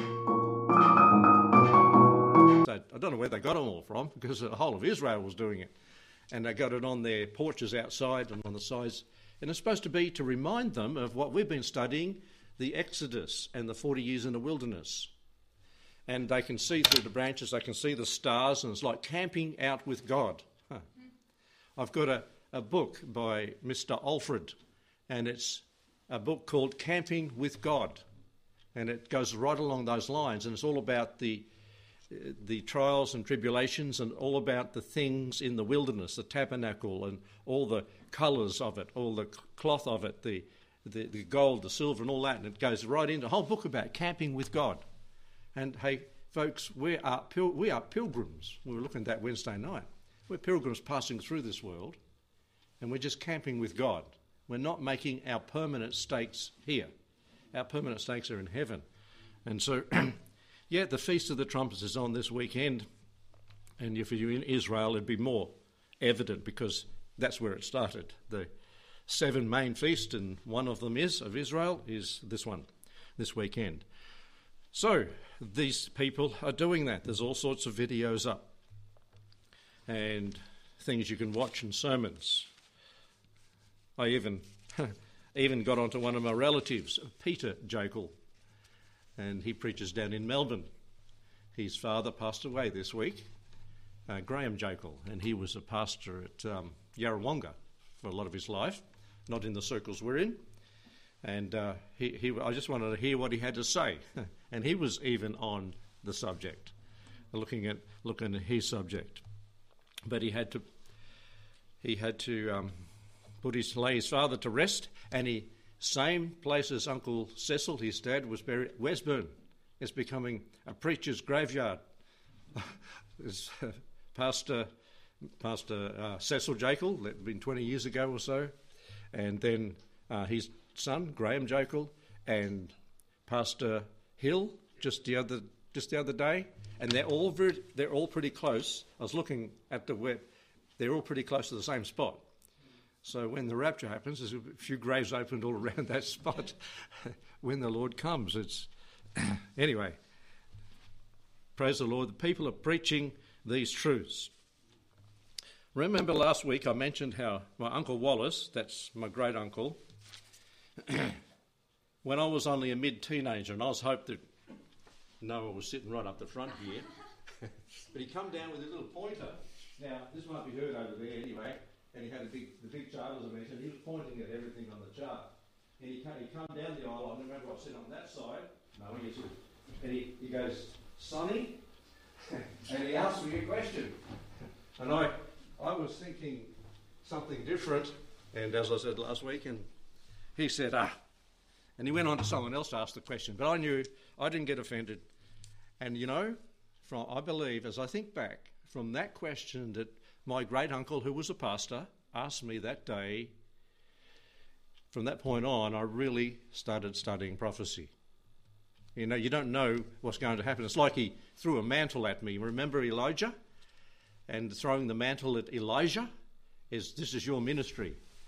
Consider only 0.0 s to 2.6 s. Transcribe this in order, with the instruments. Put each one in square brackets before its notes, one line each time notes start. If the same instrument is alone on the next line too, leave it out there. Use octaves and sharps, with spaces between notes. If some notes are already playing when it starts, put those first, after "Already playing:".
Already playing: [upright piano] A#2 C#6
A#2 C#6
F3 D6
D#6
D6
D#6
G#2
D#6
B2 D6
C#6
B2 C#6
E3 C#6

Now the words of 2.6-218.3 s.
That I don't know where they got them all from because the whole of Israel was doing it, and they got it on their porches outside and on the sides. And it's supposed to be to remind them of what we've been studying, the Exodus and the forty years in the wilderness. And they can see through the branches, they can see the stars, and it's like camping out with God. Huh. I've got a, a book by Mr. Alfred, and it's a book called Camping with God and it goes right along those lines, and it's all about the the trials and tribulations, and all about the things in the wilderness, the tabernacle, and all the colours of it, all the cloth of it, the, the the gold, the silver, and all that, and it goes right into a whole book about camping with God. And hey, folks, we are pil- we are pilgrims. We were looking at that Wednesday night. We're pilgrims passing through this world, and we're just camping with God. We're not making our permanent stakes here. Our permanent stakes are in heaven. And so, yeah, the Feast of the Trumpets is on this weekend. And if you're in Israel, it'd be more evident because that's where it started. The seven main feasts, and one of them is of Israel, is this one, this weekend. So these people are doing that. There's all sorts of videos up and things you can watch and sermons. I even even got onto one of my relatives, Peter Jakel, and he preaches down in Melbourne. His father passed away this week, uh, Graham Jakel, and he was a pastor at um, Yarrawonga for a lot of his life, not in the circles we're in. And uh, he, he, I just wanted to hear what he had to say, and he was even on the subject, looking at looking at his subject, but he had to he had to um, put his lay his father to rest, and he same place as Uncle Cecil, his dad was buried. Westburn is becoming a preacher's graveyard. Pastor Pastor uh, Cecil Jakel, that been 20 years ago or so, and then uh, his son Graham Jakel and Pastor Hill just the other just the other day, and they're all very, they're all pretty close. I was looking at the web; they're all pretty close to the same spot. So when the rapture happens, there's a few graves opened all around that spot when the Lord comes. It's anyway. Praise the Lord. The people are preaching these truths. Remember last week I mentioned how my uncle Wallace, that's my great uncle, when I was only a mid teenager, and I was hoped that Noah was sitting right up the front here, but he come down with a little pointer. Now this might be heard over there anyway and he had a big, the big chart, as I mentioned, he was pointing at everything on the chart. And he came, he come down the aisle, I remember I was sitting on that side, no, he gets and he, he goes, Sonny, and he asked me a question. And I, I was thinking something different, and as I said last week, and he said, ah. And he went on to someone else to ask the question, but I knew I didn't get offended. And you know, from I believe, as I think back, from that question that my great uncle, who was a pastor, asked me that day, from that point on, I really started studying prophecy. You know, you don't know what's going to happen. It's like he threw a mantle at me. Remember Elijah? And throwing the mantle at Elijah is this is your ministry.